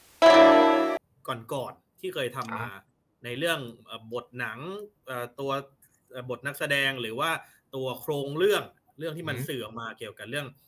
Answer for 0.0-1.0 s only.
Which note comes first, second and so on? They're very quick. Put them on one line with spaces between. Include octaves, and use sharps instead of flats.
E4 F#3 D4 A#3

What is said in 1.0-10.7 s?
ก่อนๆที่เคยทำมาในเรื่องเอ่อบทหนังเอ่อตัวเอ่อบทนักแสดงหรือว่าตัวโครงเรื่องเรื่องที่มันสื่อออกมาเกี่ยวกับเรื่อง